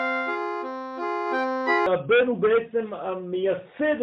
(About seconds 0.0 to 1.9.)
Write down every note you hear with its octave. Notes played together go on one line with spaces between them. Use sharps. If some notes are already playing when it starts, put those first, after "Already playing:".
Already playing: C4 F5
F4 G#4
C4
F4 G#4
C4 G5
F4 G#4 B5